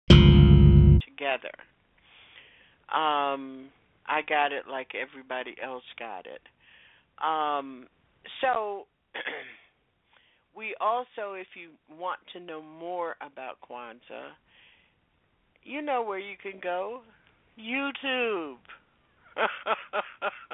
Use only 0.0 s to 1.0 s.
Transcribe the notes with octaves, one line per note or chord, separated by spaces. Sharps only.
G1 C#2 F3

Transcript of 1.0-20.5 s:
together. Um, I got it like everybody else got it. Um, so we also, if you want to know more about Kwanzaa, you know where you can go. YouTube.